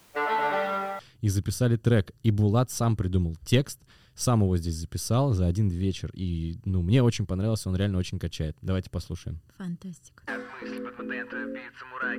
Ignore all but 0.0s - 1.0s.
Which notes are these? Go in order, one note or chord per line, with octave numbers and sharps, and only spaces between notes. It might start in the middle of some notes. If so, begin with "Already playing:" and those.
D3
A3
D3
G3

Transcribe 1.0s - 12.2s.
и записали трек. И Булат сам придумал текст, сам его здесь записал за один вечер. И, ну, мне очень понравился, он реально очень качает. Давайте послушаем. Фантастика. мысли под модента бит, самурай